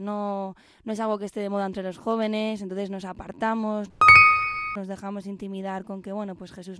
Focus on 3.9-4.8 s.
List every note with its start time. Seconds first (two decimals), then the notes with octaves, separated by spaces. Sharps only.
4.01 D#6
4.08 C#7
4.16 D#7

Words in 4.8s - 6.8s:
nos dejamos intimidar con que, bueno, pues Jesús